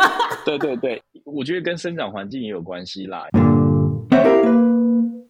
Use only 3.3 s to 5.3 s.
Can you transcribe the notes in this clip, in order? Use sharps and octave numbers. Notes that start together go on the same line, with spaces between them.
G2 A#2 D3
B3 C4 C5 C#5 E5 F#5
E4 G4 A#4 E5 F5
A#3 B4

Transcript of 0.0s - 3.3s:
对对对，我觉得跟生长环境也有关系啦。